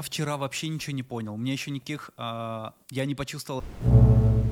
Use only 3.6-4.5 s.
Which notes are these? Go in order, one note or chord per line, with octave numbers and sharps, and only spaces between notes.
B1 A2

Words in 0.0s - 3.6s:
вчера вообще ничего не понял. Мне еще никаких... Э, я не почувствовал